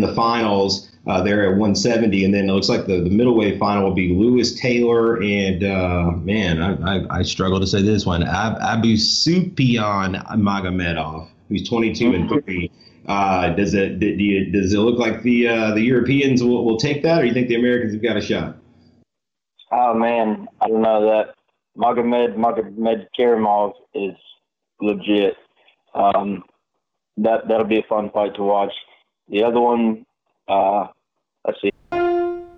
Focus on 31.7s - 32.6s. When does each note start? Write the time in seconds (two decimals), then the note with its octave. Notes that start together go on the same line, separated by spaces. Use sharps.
31.92 F4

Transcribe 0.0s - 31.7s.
the finals. Uh, there at 170, and then it looks like the, the middleweight final will be Louis Taylor and uh, man, I, I, I, struggle to say this one, Ab- Abusupiyan Magomedov, who's 22 and three. Uh, does it do you, does it look like the uh, the Europeans will, will take that, or you think the Americans have got a shot? Oh man, I don't know that Magomed Magomed Karimov is legit. Um, that that'll be a fun fight to watch. The other one, uh, let's see,